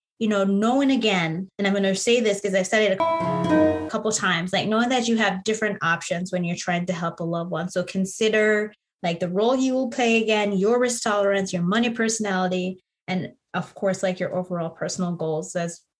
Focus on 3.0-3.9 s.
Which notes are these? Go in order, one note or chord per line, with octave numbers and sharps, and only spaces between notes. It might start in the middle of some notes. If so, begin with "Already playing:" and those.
Already playing: E4
C#3 F3
E4
F#2 D#4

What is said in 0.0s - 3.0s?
you know, knowing again, and I'm going to say this because I've said it a